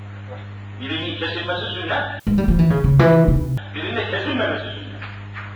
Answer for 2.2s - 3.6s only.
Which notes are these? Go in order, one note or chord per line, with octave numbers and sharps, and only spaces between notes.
G#3
G3
F3
E3
C#3
C#3
E3
C3